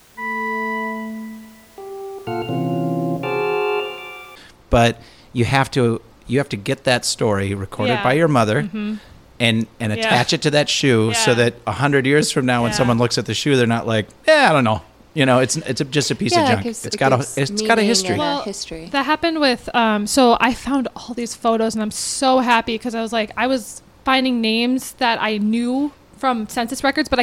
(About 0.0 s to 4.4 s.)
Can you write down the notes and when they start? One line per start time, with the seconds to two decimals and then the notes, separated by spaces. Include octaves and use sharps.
0.18 A3 B5
1.78 G4
2.27 A#2 F4 A4 F#5 F6
2.49 C3 E3 C#4 F4
3.23 F#4 G#4 C5 A5 D6 F6
3.98 D6